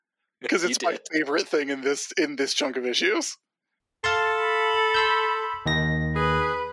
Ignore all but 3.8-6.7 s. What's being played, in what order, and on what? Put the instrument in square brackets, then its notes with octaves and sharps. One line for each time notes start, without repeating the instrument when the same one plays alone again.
[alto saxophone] A4 [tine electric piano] F5 A5 C6
[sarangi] B5
[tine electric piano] C6 E6 G6
D#2 D#3 A#6
[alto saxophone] G#4 [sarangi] B4